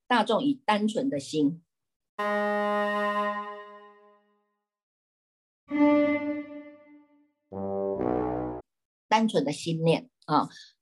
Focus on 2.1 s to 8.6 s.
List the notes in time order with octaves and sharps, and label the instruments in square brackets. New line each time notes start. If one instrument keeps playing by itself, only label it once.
[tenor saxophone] G#3
[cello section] D4
[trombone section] G2
B1